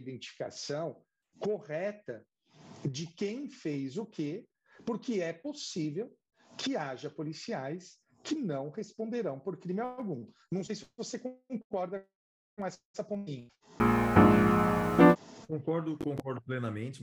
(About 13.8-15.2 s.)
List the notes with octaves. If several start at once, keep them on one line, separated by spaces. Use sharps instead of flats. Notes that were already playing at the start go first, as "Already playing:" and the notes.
Already playing: A#1 A#2 G#3
A#1 G#2 F3
F3 B3 D4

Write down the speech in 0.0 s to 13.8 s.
identificação correta de quem fez o quê, porque é possível que haja policiais que não responderão por crime algum. Não sei se você concorda com essa pontinha.